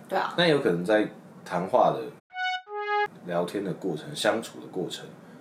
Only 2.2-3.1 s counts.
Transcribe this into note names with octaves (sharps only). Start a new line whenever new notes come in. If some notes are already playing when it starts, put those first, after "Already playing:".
F#5
G#4